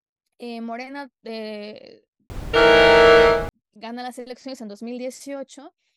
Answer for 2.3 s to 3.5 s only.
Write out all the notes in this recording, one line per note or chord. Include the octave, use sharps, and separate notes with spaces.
A2 D#3 E3 A#4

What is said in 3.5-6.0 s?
gana las elecciones en 2018